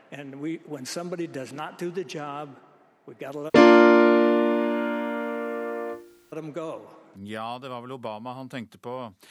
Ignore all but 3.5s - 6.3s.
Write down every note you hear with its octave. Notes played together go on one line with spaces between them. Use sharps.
A#3 D4 F4 A#4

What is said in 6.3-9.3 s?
Ja, det var vel Obama han tenkte på.